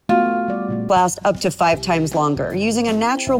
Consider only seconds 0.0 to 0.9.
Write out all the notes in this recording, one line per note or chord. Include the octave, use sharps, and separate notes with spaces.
A3 B3 F4 F#4
G3 D5
A#2 C#3 A3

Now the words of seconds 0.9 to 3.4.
last up to five times longer using a natural